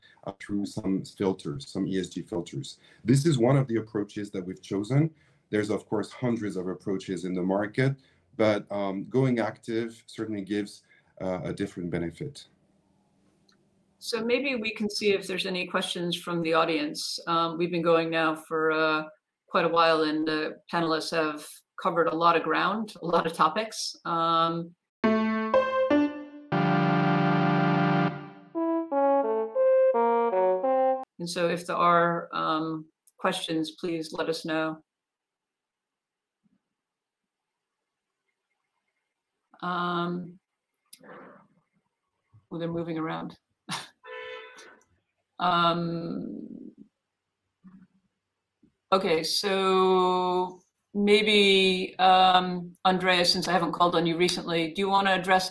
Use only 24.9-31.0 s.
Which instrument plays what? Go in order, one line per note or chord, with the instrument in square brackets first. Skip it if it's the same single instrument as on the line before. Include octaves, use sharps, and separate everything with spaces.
[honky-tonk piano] A3
C5
D4
[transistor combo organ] D3 F3 G3
[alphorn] E4
C#4
A3
C5
A#3
F#3
C4